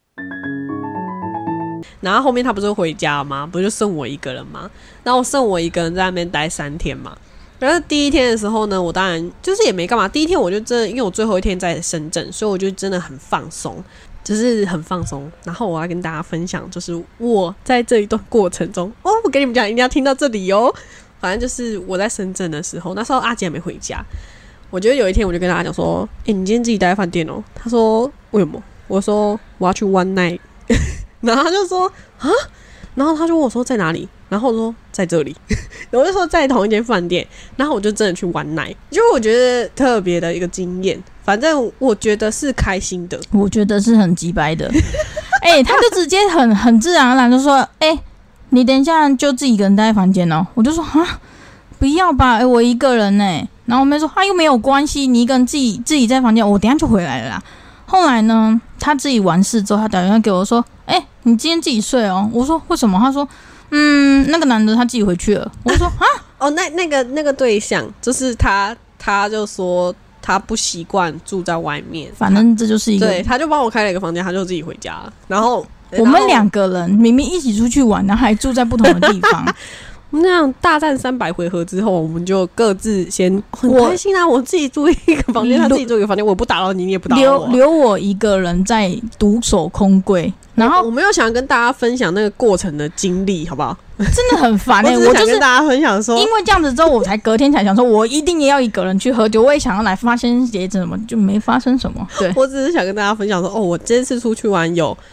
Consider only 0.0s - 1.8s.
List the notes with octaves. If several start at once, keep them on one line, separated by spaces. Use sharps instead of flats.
F#2 A6
G#6
C#3 G#6
G#2 C#6
A5
F#3 A5
B5
A2 A5
G#5
E3 A5
A5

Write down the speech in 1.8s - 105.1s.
然后后面他不是回家吗？不就剩我一个人吗？然后剩我一个人在那边待三天嘛。然后第一天的时候呢，我当然就是也没干嘛。第一天我就真的，因为我最后一天在深圳，所以我就真的很放松，就是很放松。然后我要跟大家分享，就是我在这一段过程中，哦，我跟你们讲，一定要听到这里哦。反正就是我在深圳的时候，那时候阿杰还没回家。我觉得有一天我就跟大家讲说：“诶、你今天自己待在饭店哦。”他说：“为什么？”我说：“我要去 one night。”然后他就说：“啊？”然后他就问我说：“在哪里？”然后我说：“在这里。”我就说在同一间饭店。然后我就真的去 one night，就我觉得特别的一个经验。反正我觉得是开心的。我觉得是很鸡掰的。哎、他就直接很很自然而然就说：“哎、你等一下就自己一个人待在房间哦。”我就说：“啊，不要吧，哎、我一个人呢、然后我妹说：“啊，又没有关系，你一个人自己自己在房间，我等下就回来了啦。”后来呢，他自己完事之后，他打电话给我说：“哎、你今天自己睡哦。”我说：“为什么？”他说：“嗯，那个男的他自己回去了。”我说：“啊，哦，那那个那个对象就是他，他就说他不习惯住在外面，反正这就是一个对，他就帮我开了一个房间，他就自己回家了。然后我们两个人明明一起出去玩，然后还住在不同的地方。”那样大战三百回合之后，我们就各自先很我开心啊！我自己住一个房间，他自己住一个房间，我不打扰你，你也不打扰我。留留我一个人在独守空闺，然后我没有想跟大家分享那个过程的经历，好不好？真的很烦哎、 我就是想跟大家分享说因，为这样子之后，我才隔天才想说，我一定也要一个人去喝酒，我也想要来发生些什么，就没发生什么。对， 我只是想跟大家分享说，哦，我这次出去玩有